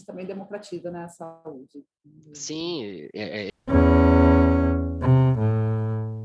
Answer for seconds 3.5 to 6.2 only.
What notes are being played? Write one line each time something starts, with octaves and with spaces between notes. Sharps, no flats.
E2 C#4
C3
A2